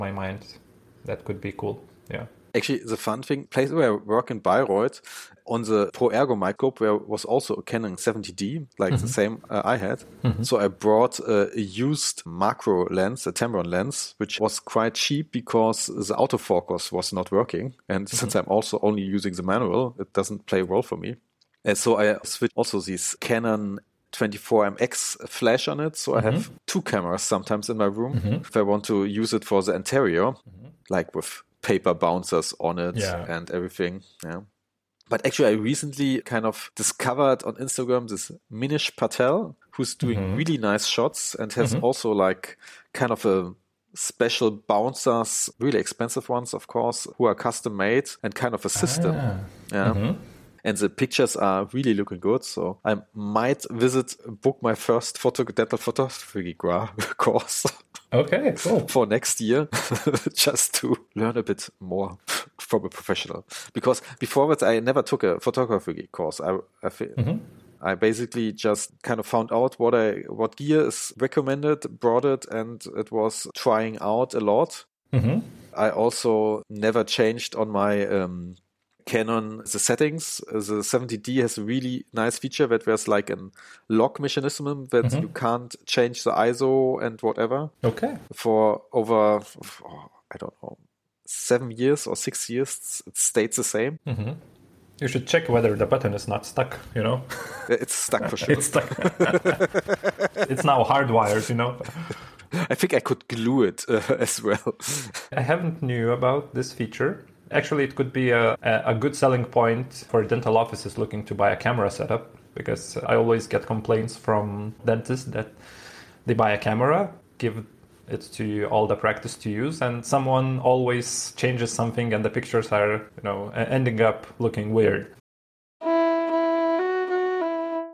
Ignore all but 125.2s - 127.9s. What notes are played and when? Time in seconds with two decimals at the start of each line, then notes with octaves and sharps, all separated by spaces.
125.84 E4
126.31 E4
126.79 F#4
127.10 F#4
127.41 E4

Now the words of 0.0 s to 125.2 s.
my mind that could be cool. Yeah. Actually, the fun thing, place where I work in Bayreuth, on the Pro Ergo microscope, there was also a Canon 70D, like the mm-hmm. same uh, I had. Mm-hmm. So I brought uh, a used macro lens, a Tamron lens, which was quite cheap because the autofocus was not working. And mm-hmm. since I'm also only using the manual, it doesn't play well for me. And so I switched also this Canon 24MX flash on it. So I have two cameras sometimes in my room if I want to use it for the interior, like with paper bouncers on it Yeah. and everything. Yeah. But actually, I recently kind of discovered on Instagram this Minish Patel, who's doing Mm-hmm. really nice shots and has also like kind of a special bouncers, really expensive ones, of course, who are custom made and kind of a system. Ah. Yeah. And the pictures are really looking good. So I might visit, book my first photo, dental photography gra- course Okay, cool. for next year just to learn a bit more from a professional. Because before that, I never took a photography course. I, I, fe- I basically just kind of found out what I, what gear is recommended, brought it, and it was trying out a lot. I also never changed on my, um, Canon the settings. The 70D has a really nice feature that there's like an lock mechanism that you can't change the ISO and whatever Okay. for over, oh, I don't know, seven years or six years. It stayed the same. You should check whether the button is not stuck, you know? It's stuck for sure. It's stuck. it's now hardwired, you know? I think I could glue it uh, as well. I haven't knew about this feature. Actually, it could be a, a good selling point for dental offices looking to buy a camera setup because I always get complaints from dentists that they buy a camera, give it to all the practice to use, and someone always changes something, and the pictures are, you know, ending up looking weird.